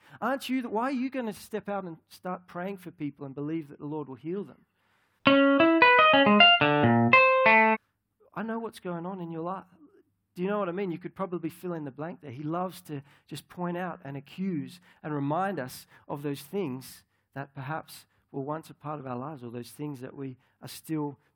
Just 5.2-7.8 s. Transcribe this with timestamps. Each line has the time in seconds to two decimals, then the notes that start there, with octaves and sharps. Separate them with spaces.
5.27 C#4
5.60 E4
5.82 B4
5.99 D#5
6.13 C#4
6.26 G#3
6.40 F5
6.61 D3
6.83 A#2
7.13 C5
7.46 A3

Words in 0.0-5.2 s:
Aren't you, why are you going to step out and start praying for people and believe that the Lord will heal them?